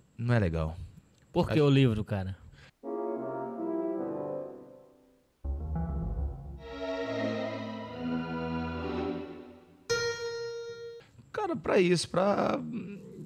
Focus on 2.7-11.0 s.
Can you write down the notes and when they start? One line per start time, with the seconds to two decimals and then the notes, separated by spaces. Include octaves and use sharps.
2.84 A#3 C#4 E4 F4 G#4
3.17 C2 C3 A#3
3.58 F3 G3 E4
3.96 G2 B2 D3 B3 C4
5.44 C#2
5.60 D#2
5.75 E3
5.89 C#2
6.01 G#1
6.17 C#2
6.56 C#4 A#4 E5 A#6
7.00 A2 C4 D#5 E5 A#6 C7
7.35 B5
7.82 E2 B3 B4 F6
8.69 F2 D4 F#4 G4 E6
9.90 A#4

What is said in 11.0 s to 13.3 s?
Cara, pra isso, pra,